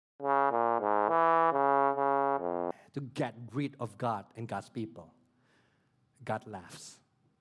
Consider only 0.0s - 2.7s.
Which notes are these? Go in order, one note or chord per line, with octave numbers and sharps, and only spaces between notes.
C#3
A#2
G#2
E3
C#3
C#3
F2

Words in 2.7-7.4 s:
to get rid of God and God's people, God laughs.